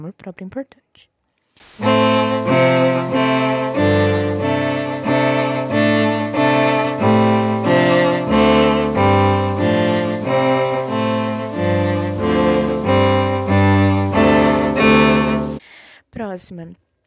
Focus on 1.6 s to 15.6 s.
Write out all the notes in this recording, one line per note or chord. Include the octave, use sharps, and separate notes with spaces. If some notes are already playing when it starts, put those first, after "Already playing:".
A2 A3 C4
C3 F3 C4
C3 A3 C4
G2 D3 F3 D4
C3 A3 D4
C3 A3 D4
A2 A3 D4
C3 A3 D4
A2 G3 C4
C3 F3 D4
D2 D3 A3 C4
G2 G3 C4
A2 F3 D4
C3 G3 C4
A2 A3 C4
G2 F3 D4
D2 D3 F3 C4
G2 G3 C4
G2 G3 D4
D2 C3 A3 D4
D2 C3 A3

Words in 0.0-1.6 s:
Amor próprio é importante.